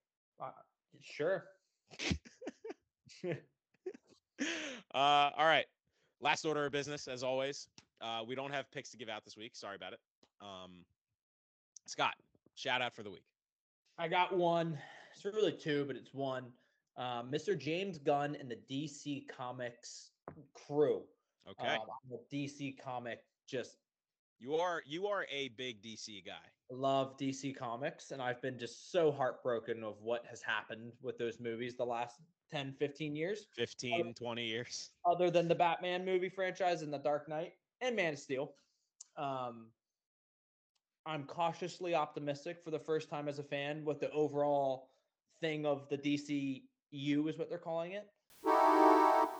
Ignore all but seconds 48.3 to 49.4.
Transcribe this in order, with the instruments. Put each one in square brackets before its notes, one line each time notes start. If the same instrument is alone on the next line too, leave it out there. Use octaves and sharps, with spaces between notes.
[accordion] D#4 E4 F#4 G4 A4